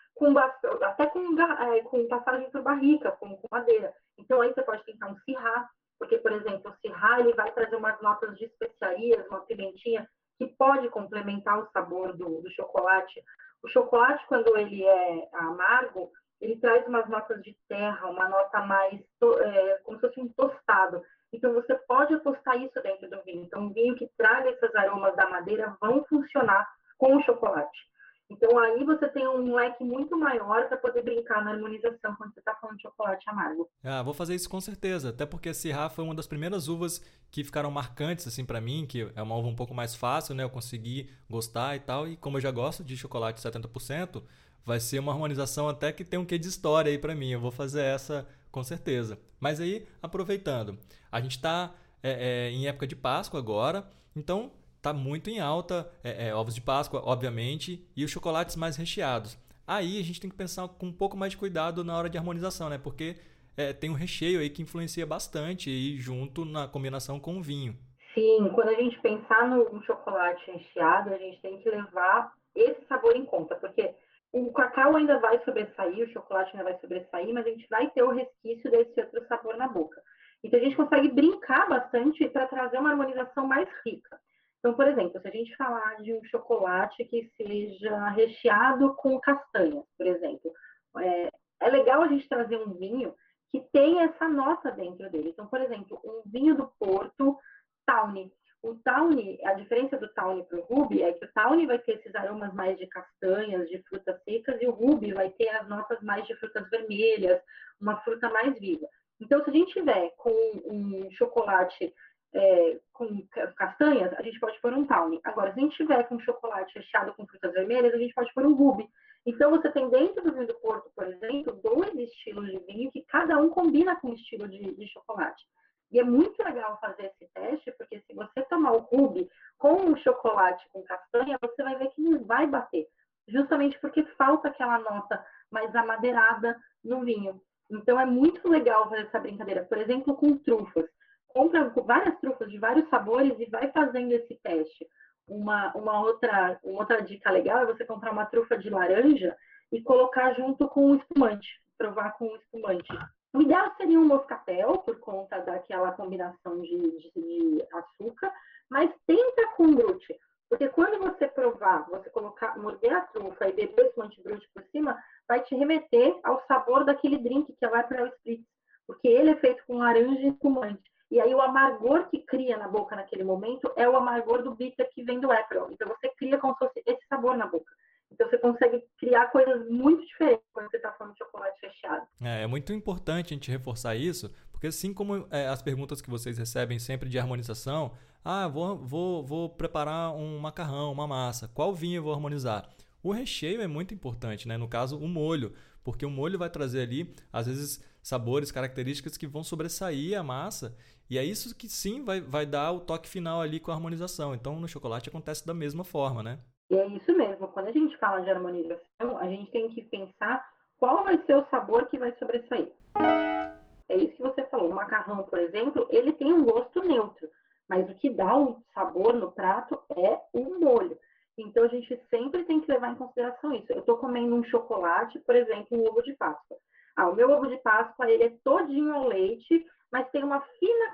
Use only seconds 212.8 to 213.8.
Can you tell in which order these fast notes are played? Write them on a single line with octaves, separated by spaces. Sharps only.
G#4 D#4 F#5 E5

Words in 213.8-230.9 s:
É isso que você falou. O macarrão, por exemplo, ele tem um gosto neutro, mas o que dá o sabor no prato é o molho. Então a gente sempre tem que levar em consideração isso. Eu estou comendo um chocolate, por exemplo, um ovo de Páscoa. Ah, o meu ovo de Páscoa ele é todinho ao leite, mas tem uma fina